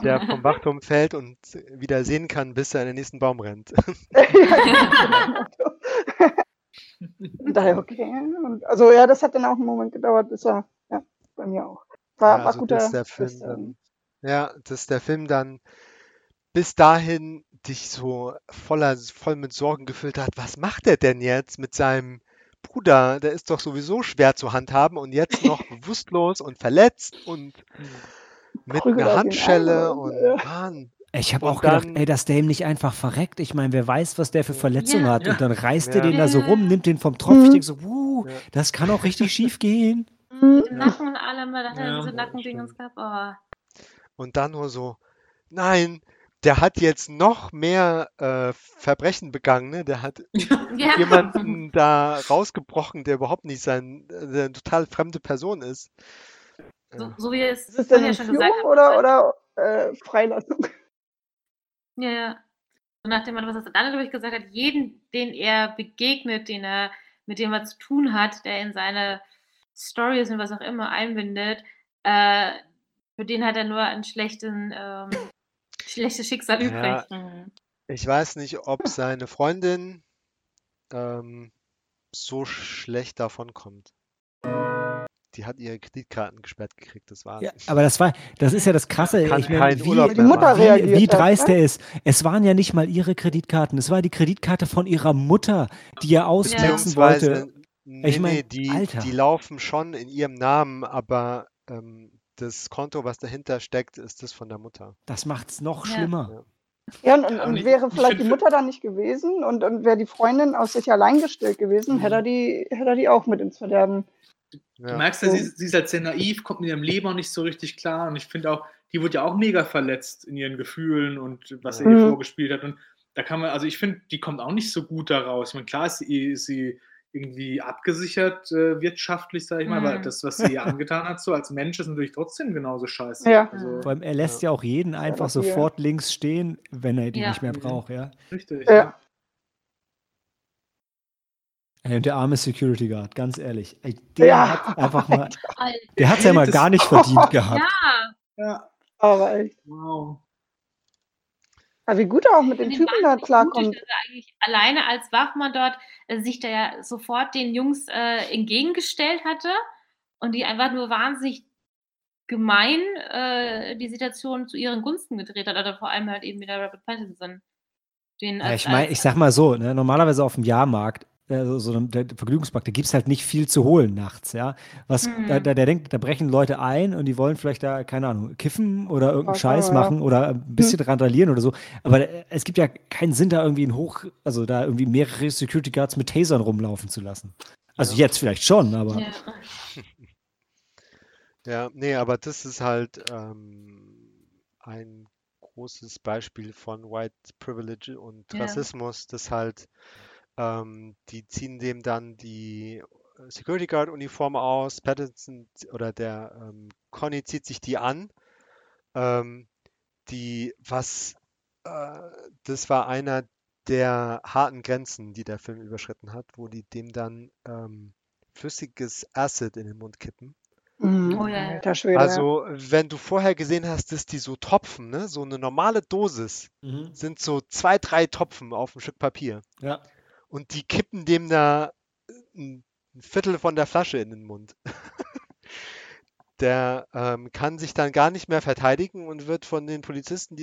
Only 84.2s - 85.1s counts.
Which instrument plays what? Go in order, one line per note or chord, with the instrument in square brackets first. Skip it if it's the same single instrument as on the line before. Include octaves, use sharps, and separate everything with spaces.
[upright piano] B2 D3 [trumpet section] B4 [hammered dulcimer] D#5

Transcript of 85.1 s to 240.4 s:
Die hat ihre Kreditkarten gesperrt gekriegt, das war's. Ja, aber das war, das ist ja das Krasse. Kann ich meine, wie, Urlaub Die Mutter wie, wie dreist ne? er ist. Es waren ja nicht mal ihre Kreditkarten, es war die Kreditkarte von ihrer Mutter, die er ausnutzen wollte. Nee, Ich mein, nee, die, Alter. die laufen schon in ihrem Namen, aber ähm, das Konto, was dahinter steckt, ist das von der Mutter. Das macht's noch Ja. schlimmer. Ja, und, und, und ich- wäre ich vielleicht die Mutter da nicht gewesen und, und wäre die Freundin aus sich allein gestellt gewesen, hätte er die, hätte er die auch mit ins Verderben. Du Ja. merkst ja, sie, sie ist halt sehr naiv, kommt in ihrem Leben auch nicht so richtig klar. Und ich finde auch, die wurde ja auch mega verletzt in ihren Gefühlen und was er ihr Mhm. vorgespielt hat. Und da kann man, also ich finde, die kommt auch nicht so gut da raus. Ich meine, klar ist sie, ist sie irgendwie abgesichert äh, wirtschaftlich, sage ich mal, aber Mhm. das, was sie ihr angetan hat, so als Mensch, ist natürlich trotzdem genauso scheiße. Ja. Also, Vor allem, er lässt ja, auch jeden einfach sofort links stehen, wenn er die Ja. nicht mehr braucht, ja. richtig. Ja. Ey, und der arme Security Guard, ganz ehrlich. Ey, der Ja. hat einfach mal, Alter. der hat's ja mal gar nicht verdient gehabt. Ja, Ja, Aber echt. wow. Aber wie gut er auch mit den Typen da klarkommt. er eigentlich alleine als Wachmann dort äh, sich da ja sofort den Jungs äh, entgegengestellt hatte und die einfach nur wahnsinnig gemein äh, die Situation zu ihren Gunsten gedreht hat, oder vor allem halt eben wieder Robert Pattinson. Den Ja, als, ich meine, ich sag mal so, ne, normalerweise auf dem Jahrmarkt, äh, so, einem der Vergnügungspark, da gibt es halt nicht viel zu holen nachts, ja. Was, Mhm. da, da, der denkt, da brechen Leute ein und die wollen vielleicht da, keine Ahnung, kiffen oder irgendeinen Ach so, Scheiß ja. machen oder ein bisschen randalieren oder so. Aber äh, es gibt ja keinen Sinn, da irgendwie ein Hoch, also da irgendwie mehrere Security Guards mit Tasern rumlaufen zu lassen. Also Ja. jetzt vielleicht schon, aber. ja. Ja, nee, aber das ist halt ähm, ein großes Beispiel von White Privilege und Ja. Rassismus, das halt, ähm, die ziehen dem dann die Security Guard Uniform aus, Pattinson oder der ähm, Conny zieht sich die an. Ähm, die, was, äh, das war einer der harten Grenzen, die der Film überschritten hat, wo die dem dann ähm, flüssiges Acid in den Mund kippen. Mhm. Oh ja, ja. Also, wenn du vorher gesehen hast, dass die so Tropfen, ne, so eine normale Dosis, Mhm. sind so zwei, drei Tropfen auf ein Stück Papier. Ja. Und die kippen dem da ein ein Viertel von der Flasche in den Mund. Der ähm, kann sich dann gar nicht mehr verteidigen und wird von den Polizisten, die